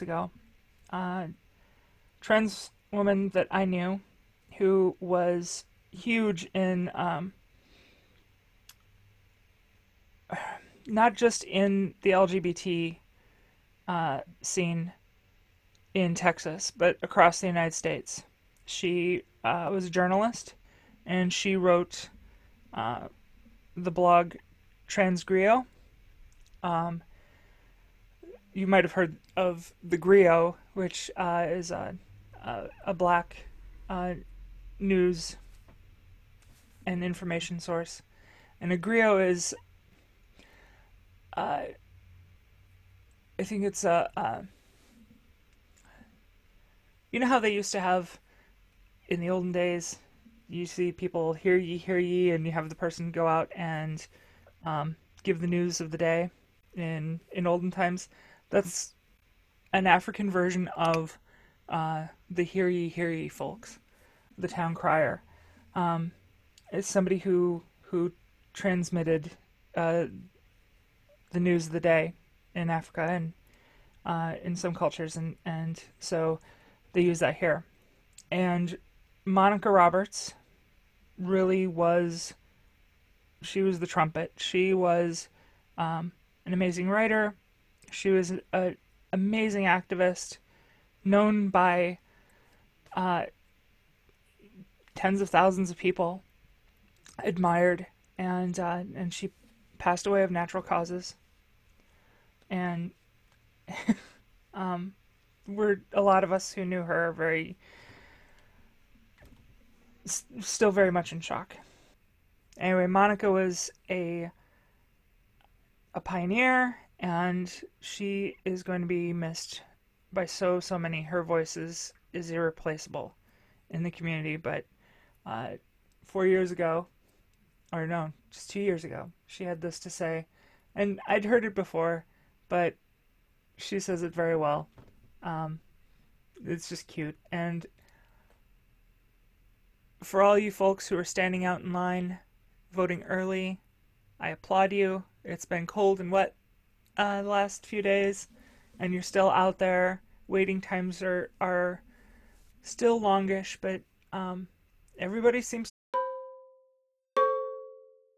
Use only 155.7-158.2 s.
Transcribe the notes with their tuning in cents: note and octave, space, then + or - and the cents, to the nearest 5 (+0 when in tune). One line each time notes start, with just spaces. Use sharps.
C5 +0 B5 +20
A4 +0 C5 +0 C#6 +20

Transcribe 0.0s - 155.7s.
ago. Uh, trans woman that I knew who was huge in um, not just in the LGBT uh, scene in Texas, but across the United States. She uh, was a journalist and she wrote uh, the blog TransGriot. Um, you might have heard of the Grio, which uh, is a, a, a black uh, news and information source. And a Grio is, uh, I think it's a, uh, you know how they used to have in the olden days, you see people hear ye, hear ye, and you have the person go out and um, give the news of the day in in olden times. That's an African version of uh, the hear ye, hear ye folks, the town crier. Um, it's somebody who who transmitted uh, the news of the day in Africa and uh, in some cultures, and and so they use that here. And Monica Roberts really was she was the trumpet. She was um, an amazing writer. She was an amazing activist, known by uh, tens of thousands of people, admired, and uh, and she passed away of natural causes. And um, we're a lot of us who knew her are very s- still very much in shock. Anyway, Monica was a a pioneer and she is going to be missed by so so many. Her voice is is irreplaceable in the community. But uh, four years ago, or no, just two years ago, she had this to say, and I'd heard it before, but she says it very well. Um, it's just cute, and for all you folks who are standing out in line, voting early, I applaud you. It's been cold and wet uh, the last few days, and you're still out there. Waiting times are are still longish, but um, everybody seems